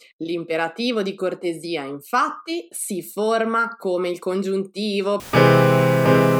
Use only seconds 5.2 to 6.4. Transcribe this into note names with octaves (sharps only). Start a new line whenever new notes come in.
C3 E3 G#3 C4
C3 E3 G#3 C4